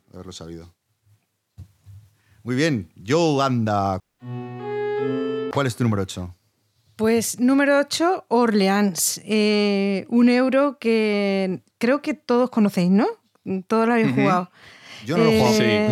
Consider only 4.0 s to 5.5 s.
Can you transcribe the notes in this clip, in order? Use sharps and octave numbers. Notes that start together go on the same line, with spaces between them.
B2 F#4
G#4
C3 A4